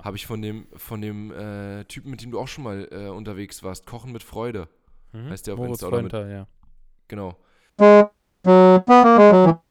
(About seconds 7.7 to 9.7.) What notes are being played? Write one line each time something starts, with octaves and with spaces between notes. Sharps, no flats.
G#3
F#3
B3
A#3
G#3
F#3
E3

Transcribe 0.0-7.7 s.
habe ich von dem, von dem äh, Typen, mit dem du auch schon mal äh, unterwegs warst, Kochen mit Freude. Mhm. heißt der auf Moritz Insta oder mit- Freundter, ja. Genau.